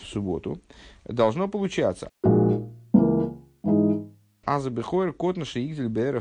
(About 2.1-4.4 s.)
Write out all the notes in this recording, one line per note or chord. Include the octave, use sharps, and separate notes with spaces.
A#1 A#2 G#3 D#4 F#4
C#2 C#3 E3 A#3
G#2 E3 G#3 D#4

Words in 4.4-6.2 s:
азабехойр котнаши игдель бр